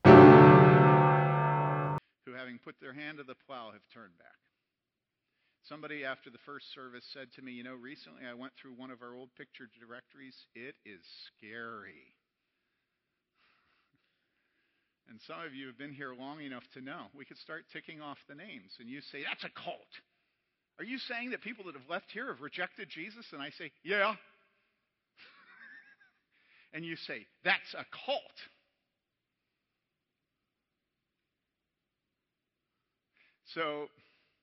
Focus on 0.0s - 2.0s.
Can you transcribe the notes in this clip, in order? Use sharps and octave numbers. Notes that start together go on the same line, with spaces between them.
G1 C3 F#3 A3 D4 G4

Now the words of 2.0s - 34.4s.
who, having put their hand to the plow, have turned back. Somebody after the first service said to me, You know, recently I went through one of our old picture directories. It is scary. And some of you have been here long enough to know. We could start ticking off the names. And you say, That's a cult. Are you saying that people that have left here have rejected Jesus? And I say, Yeah. And you say, That's a cult. So,